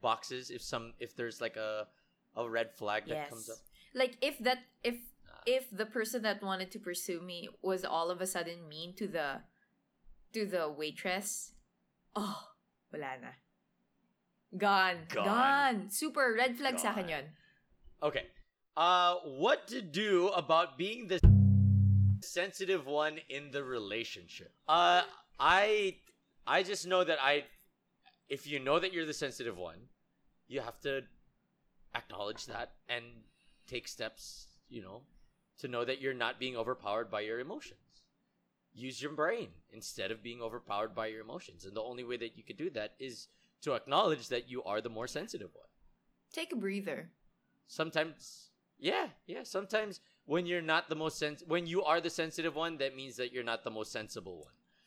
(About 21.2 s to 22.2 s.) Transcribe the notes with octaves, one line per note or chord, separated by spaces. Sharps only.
G2 C3